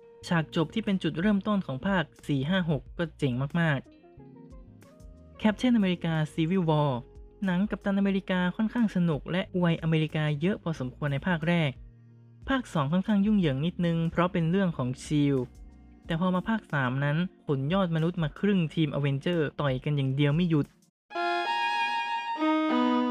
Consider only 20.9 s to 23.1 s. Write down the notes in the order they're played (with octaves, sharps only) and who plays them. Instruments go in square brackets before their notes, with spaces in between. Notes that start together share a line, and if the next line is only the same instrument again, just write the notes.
[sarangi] F4 [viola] G#5
[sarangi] A#5
[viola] D#4
[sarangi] B3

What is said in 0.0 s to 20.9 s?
ฉากจบที่เป็นจุดเริ่มต้นของภาค 4-5-6 ก็เจ๋งมากๆ Captain America Civil War หนังกับตันอเมริกาค่อนข้างสนุกและอวยอเมริกาเยอะพอสมควรในภาคแรก ภาค 2 ค่อนข้างยุ่งเหยิงนิดนึง เพราะเป็นเรื่องของชิล แต่พอมาภาค 3 นั้นขนยอดมนุษย์มาครึ่งทีมอเวนเจอร์ต่อยกันอย่างเดียวไม่หยุด